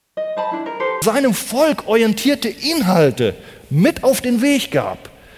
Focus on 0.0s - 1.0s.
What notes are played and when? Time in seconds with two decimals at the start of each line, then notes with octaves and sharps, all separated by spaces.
0.17 D#5
0.37 C5 A5 B5
0.52 D4 E4
0.66 A#4
0.80 G4 A4 B4 C5